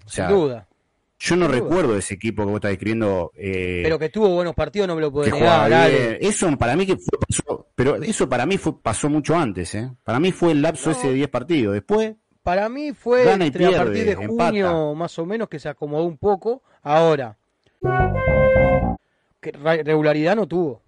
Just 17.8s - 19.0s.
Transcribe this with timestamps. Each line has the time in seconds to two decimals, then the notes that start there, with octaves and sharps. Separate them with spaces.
17.84 C3 F#4
17.99 G1
18.13 C5
18.27 G1 C#2
18.55 F#1 C2
18.82 A#1 G2 A#2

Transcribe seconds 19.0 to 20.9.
que regularidad no tuvo.